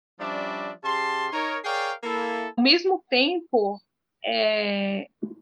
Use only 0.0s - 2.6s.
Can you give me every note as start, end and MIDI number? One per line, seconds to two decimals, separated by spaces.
0.19 0.71 53
0.19 0.71 55
0.19 0.71 61
0.19 0.71 62
0.19 0.71 74
0.19 0.71 76
0.83 1.27 49
0.83 1.27 67
0.83 1.27 81
0.83 1.27 84
1.32 1.57 63
1.32 1.57 70
1.32 1.57 73
1.64 1.92 68
1.64 1.92 70
1.64 1.92 73
1.64 1.92 74
1.64 1.92 77
1.64 1.92 79
2.03 2.46 58
2.03 2.46 64
2.03 2.46 69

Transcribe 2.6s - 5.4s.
mesmo tempo é,